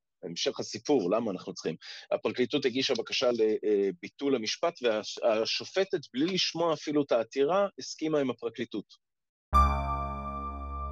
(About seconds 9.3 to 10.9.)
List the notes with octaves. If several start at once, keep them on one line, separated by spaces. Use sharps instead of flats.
C#2 D6